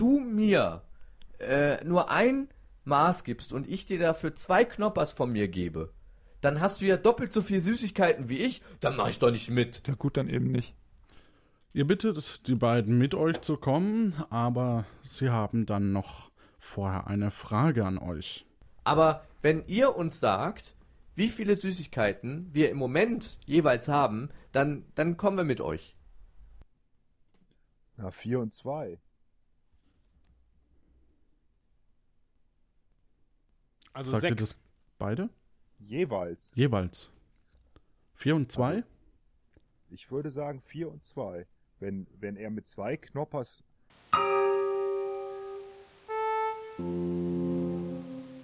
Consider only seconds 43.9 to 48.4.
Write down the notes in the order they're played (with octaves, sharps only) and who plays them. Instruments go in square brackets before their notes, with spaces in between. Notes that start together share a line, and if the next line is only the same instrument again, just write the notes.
[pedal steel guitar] G4 C#5 A#5 D#6
[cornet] A4
[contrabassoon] F2
[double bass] C#3 C4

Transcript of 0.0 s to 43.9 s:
du mir äh, nur ein Maß gibst und ich dir dafür zwei Knoppers von mir gebe, dann hast du ja doppelt so viel Süßigkeiten wie ich, dann mach ich doch nicht mit. Ja gut, dann eben nicht. Ihr bittet die beiden mit euch zu kommen, aber sie haben dann noch vorher eine Frage an euch. Aber wenn ihr uns sagt, wie viele Süßigkeiten wir im Moment jeweils haben, dann, dann kommen wir mit euch. Na, vier und zwei. Also Sagt ihr sechs. das beide? Jeweils. Jeweils. Vier und zwei? Also, ich würde sagen vier und zwei. Wenn, wenn er mit zwei Knoppers